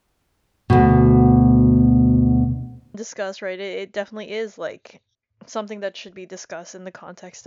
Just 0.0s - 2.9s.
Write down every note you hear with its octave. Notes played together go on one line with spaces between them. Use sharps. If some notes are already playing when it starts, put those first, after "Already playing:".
D2 B2